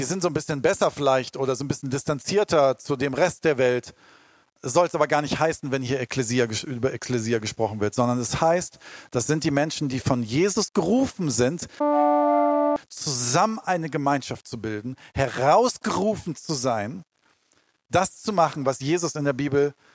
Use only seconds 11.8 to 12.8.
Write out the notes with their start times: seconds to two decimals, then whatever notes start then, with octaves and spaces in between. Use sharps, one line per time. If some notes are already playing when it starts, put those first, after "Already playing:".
Already playing: D4
11.93 F#5
12.23 F5
12.51 E5